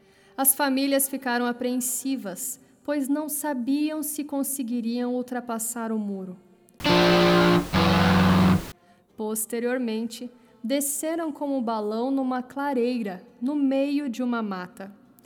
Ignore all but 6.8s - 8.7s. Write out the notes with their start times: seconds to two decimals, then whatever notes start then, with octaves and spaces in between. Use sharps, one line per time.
6.86 F3 D4
7.74 F#2 E3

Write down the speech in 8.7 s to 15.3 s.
Posteriormente, desceram com o balão numa clareira, no meio de uma mata.